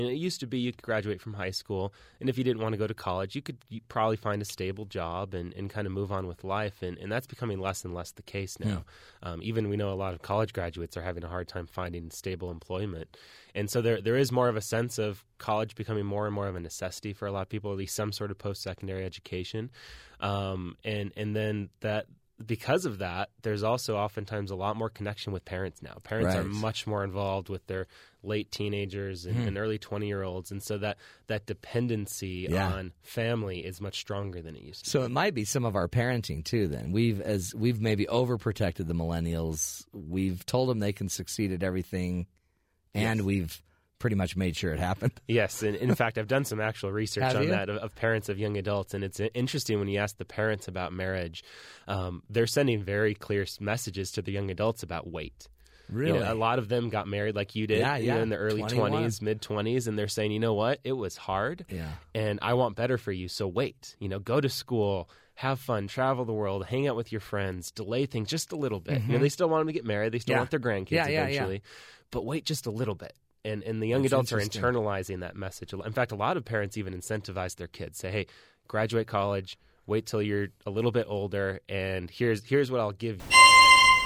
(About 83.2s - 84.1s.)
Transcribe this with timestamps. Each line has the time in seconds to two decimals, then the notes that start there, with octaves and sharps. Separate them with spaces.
83.32 C6 F7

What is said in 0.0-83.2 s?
You know, it used to be you could graduate from high school, and if you didn't want to go to college, you could probably find a stable job and, and kind of move on with life. And, and that's becoming less and less the case now. Um, even we know a lot of college graduates are having a hard time finding stable employment, and so there there is more of a sense of college becoming more and more of a necessity for a lot of people, at least some sort of post secondary education, um, and and then that because of that, there's also oftentimes a lot more connection with parents now. Parents are much more involved with their late teenagers and, Hmm. and early 20 year olds. And so that, that dependency Yeah. on family is much stronger than it used to So it might be some of our parenting too. Then we've as we've maybe overprotected the millennials. We've told them they can succeed at everything, and we've pretty much made sure it happened. Yes, and in fact, I've done some actual research on you? that of, of parents of young adults, and it's interesting when you ask the parents about marriage, um, they're sending very clear messages to the young adults about wait. You know, a lot of them got married like you did Yeah, you know, in the early 20s, mid 20s, and they're saying, you know what, it was hard, Yeah. and I want better for you, so wait. You know, go to school, have fun, travel the world, hang out with your friends, delay things just a little bit. You know, they still want them to get married, they still Mm-hmm. Yeah. want their grandkids Yeah, yeah, yeah. eventually, but wait just a little bit. And, and the young That's adults are internalizing that message. In fact, a lot of parents even incentivize their kids. Say, "Hey, graduate college, wait till you're a little bit older, and here's here's what I'll give